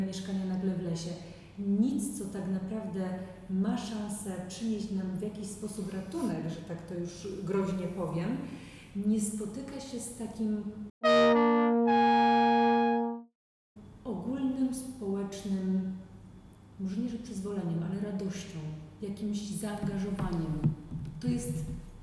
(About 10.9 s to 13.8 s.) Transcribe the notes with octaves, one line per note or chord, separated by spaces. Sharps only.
A#3 D#5
D4
G#5